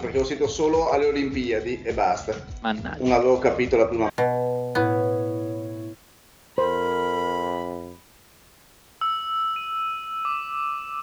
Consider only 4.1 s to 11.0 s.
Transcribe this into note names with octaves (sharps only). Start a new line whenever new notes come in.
B2
A2 B3 E4 C#5
F2 A#4 C5 B5
E6
D#7
D6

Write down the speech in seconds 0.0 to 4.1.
perché l'ho sentito solo alle Olimpiadi e basta. mannaggia. Non avevo capito la prima